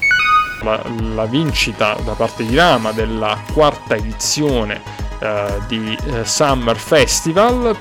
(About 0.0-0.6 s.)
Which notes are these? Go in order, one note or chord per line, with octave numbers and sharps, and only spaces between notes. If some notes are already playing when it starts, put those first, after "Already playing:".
C#7
F#6
D#6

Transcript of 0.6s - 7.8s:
la, la, vincita da parte di Rama della quarta edizione eh, di eh, Summer Festival,